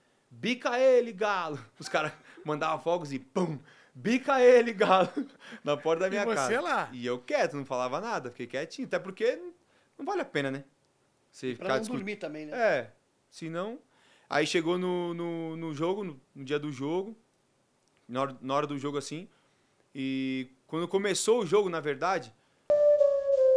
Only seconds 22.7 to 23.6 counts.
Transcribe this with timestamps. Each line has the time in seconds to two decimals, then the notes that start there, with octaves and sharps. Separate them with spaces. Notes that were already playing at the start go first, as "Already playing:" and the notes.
Already playing: D5
22.98 C#5
23.32 C#5
23.37 C5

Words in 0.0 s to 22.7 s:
Bica ele, galo! Os caras mandavam fogos e pum! Bica ele, galo! Na porta da minha E você casa. lá? E eu quieto, não falava nada, fiquei quietinho. Até porque não, não vale a pena, né? Você Pra ficar não discutindo. dormir também, né? É, se não. Aí chegou no, no, no jogo, no, no dia do jogo, na hora, na hora do jogo assim. E quando começou o jogo, na verdade,